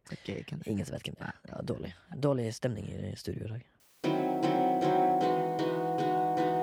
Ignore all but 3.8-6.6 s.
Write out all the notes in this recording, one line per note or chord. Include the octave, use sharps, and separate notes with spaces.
D#3 F#3 C4 E4
D#3 F#3 C4 E4
D#3 F#3 C4 E4
E3 G#3 D#4 F#4
E3 G#3 D#4 F#4
E3 G#3 D#4 F#4
E3 G#3 D#4 F#4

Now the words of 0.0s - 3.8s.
Okay, Ingen som vet hvem det er. Ja, dårlig. dårlig stemning i studio i dag.